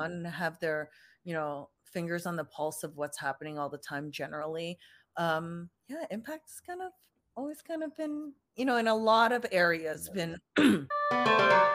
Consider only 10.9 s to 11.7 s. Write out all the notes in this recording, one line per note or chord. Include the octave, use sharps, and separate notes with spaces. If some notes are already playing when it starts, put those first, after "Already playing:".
Already playing: D5
B3
A3 C5
G3 C5
F#3 D5